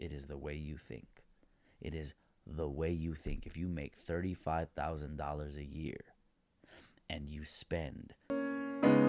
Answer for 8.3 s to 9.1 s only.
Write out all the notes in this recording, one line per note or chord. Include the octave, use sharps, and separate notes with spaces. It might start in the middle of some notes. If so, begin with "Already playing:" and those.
Already playing: A#3 C#4 C#5
C#3 G#3 B3 D#4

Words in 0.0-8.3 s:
It is the way you think. It is the way you think. If you make $35,000 a year and you spend